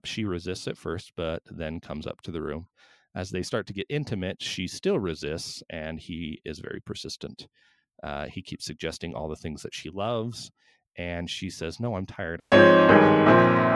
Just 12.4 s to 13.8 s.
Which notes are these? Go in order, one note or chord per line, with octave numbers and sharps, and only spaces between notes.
G#2 F3 C4 D#4 C#5
G#1 G2 D#3 G#3
A#1 A#2 F3 C4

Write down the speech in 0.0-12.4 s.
She resists at first, but then comes up to the room. As they start to get intimate, she still resists, and he is very persistent. Uh, he keeps suggesting all the things that she loves, and she says, "No, I'm tired.